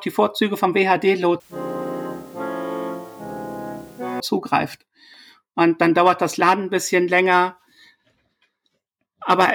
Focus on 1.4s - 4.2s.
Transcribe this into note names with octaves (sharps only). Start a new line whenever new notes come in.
D#2 D3 F3 G#3 C4
A2 F3 A3 C#4
D2 C3 E3 G#3
B2 F#3 B3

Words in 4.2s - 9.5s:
zugreift. Und dann dauert das Laden ein bisschen länger, aber